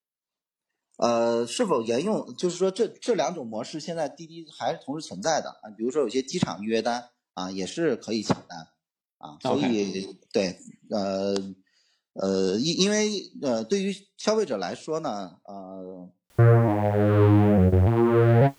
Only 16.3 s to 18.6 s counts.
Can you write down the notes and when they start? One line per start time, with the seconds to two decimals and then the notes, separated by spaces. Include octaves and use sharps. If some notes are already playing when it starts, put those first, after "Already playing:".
16.38 A#2
16.68 G#2
17.57 F#2
17.72 F#2
17.87 A#2
18.41 C#3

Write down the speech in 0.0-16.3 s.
呃，是否沿用？就是说，这这两种模式现在滴滴还是同时存在的啊。比如说，有些机场预约单啊，也是可以抢单啊。所以，对，呃，呃，因因为呃，对于消费者来说呢，呃，